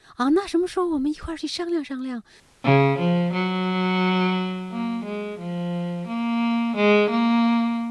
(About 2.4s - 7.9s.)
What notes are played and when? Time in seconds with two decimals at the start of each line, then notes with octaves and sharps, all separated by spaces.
2.64 C#3
2.99 F3
3.33 F#3
4.71 A#3
5.05 G#3
5.39 F3
6.08 A#3
6.76 G#3
7.10 A#3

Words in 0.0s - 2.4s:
啊，那什么时候我们一块儿去商量商量？